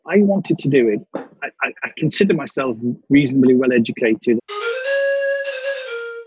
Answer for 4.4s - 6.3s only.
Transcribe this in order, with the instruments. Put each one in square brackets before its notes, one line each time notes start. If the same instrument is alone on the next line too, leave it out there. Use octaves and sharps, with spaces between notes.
[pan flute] G#4
A#4
C5
C#5
C#5
C5
C#5
C5
A#4